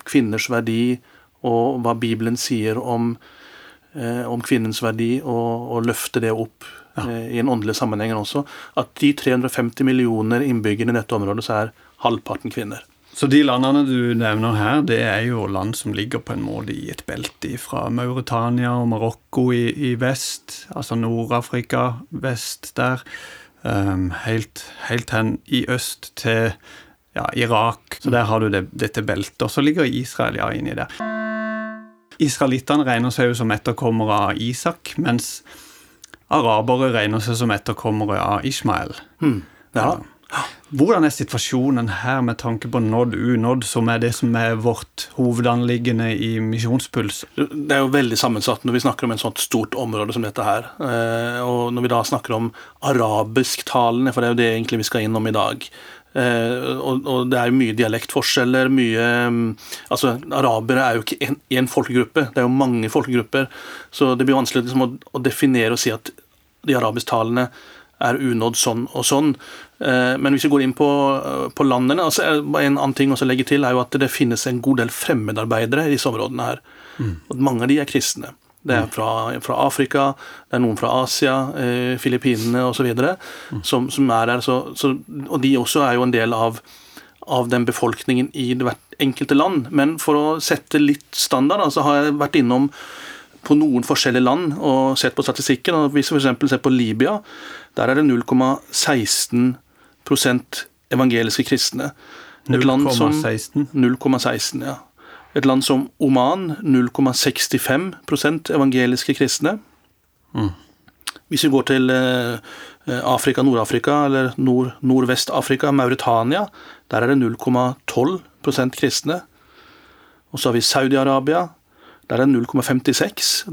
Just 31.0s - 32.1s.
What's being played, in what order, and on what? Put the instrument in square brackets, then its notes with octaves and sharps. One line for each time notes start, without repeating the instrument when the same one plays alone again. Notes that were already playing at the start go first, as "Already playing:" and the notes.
Already playing: [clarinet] A3 [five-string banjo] F4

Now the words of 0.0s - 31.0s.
kvinners verdi og hva Bibelen sier om, eh, om kvinnens verdi, og, og løfte det opp eh, i en åndelig sammenheng også. At de 350 millioner innbyggerne i dette området, så er halvparten kvinner. Så de landene du nevner her, det er jo land som ligger på en måte i et belte fra Mauritania og Marokko i, i vest, altså Nord-Afrika vest der, um, helt, helt hen i øst til ja, Irak. Så der har du det, dette beltet. Og så ligger Israel ja inni der.